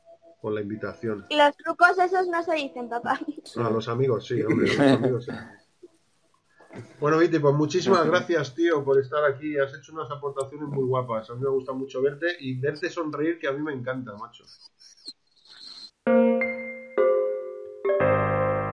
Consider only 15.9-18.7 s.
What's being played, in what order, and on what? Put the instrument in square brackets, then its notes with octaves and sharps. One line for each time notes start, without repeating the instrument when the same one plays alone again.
[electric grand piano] A#3 [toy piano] C5
[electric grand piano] C7
[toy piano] F#4 G#4 C5
G4 D5
[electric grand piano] G#1 C5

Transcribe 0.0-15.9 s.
con la invitación. Los trucos esos no se dicen, papá. A los amigos, sí, hombre, a los amigos, sí. Bueno, Viti, pues muchísimas gracias, tío, por estar aquí. Has hecho unas aportaciones muy guapas. A mí me gusta mucho verte y verte sonreír, que a mí me encanta, macho.